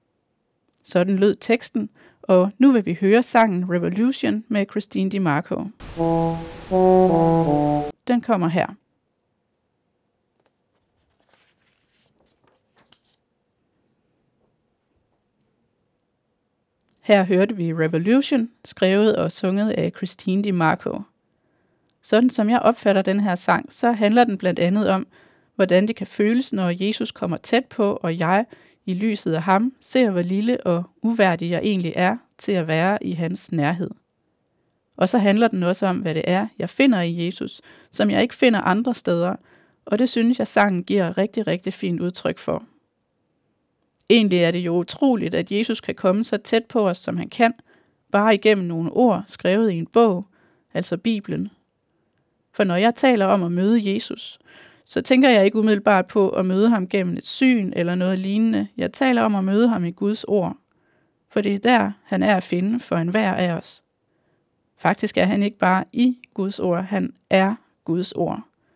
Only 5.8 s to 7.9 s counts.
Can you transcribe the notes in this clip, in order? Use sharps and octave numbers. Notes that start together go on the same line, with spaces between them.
E3
F#3
E3
D3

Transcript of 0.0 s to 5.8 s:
Sådan lød teksten, og nu vil vi høre sangen Revolution med Christine DiMarco.